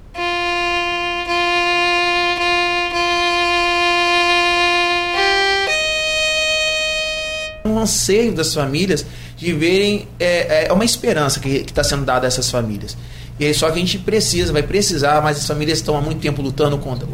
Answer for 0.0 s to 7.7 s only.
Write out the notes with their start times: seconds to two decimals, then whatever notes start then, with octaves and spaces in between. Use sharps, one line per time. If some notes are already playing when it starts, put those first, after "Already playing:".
0.17 F4
1.27 F4
2.38 F4
2.93 F4
5.14 G4
5.69 D#5